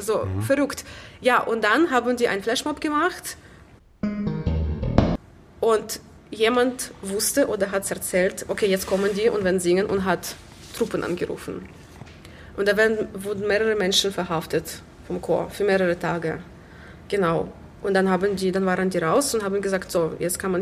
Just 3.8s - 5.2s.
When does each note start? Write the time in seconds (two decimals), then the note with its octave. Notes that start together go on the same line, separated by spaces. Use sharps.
4.03 G#3
4.27 D#3
4.46 D#2
4.64 D2
4.82 D#1
5.01 E2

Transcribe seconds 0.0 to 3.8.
Also verrückt. Ja, und dann haben die einen Flashmob gemacht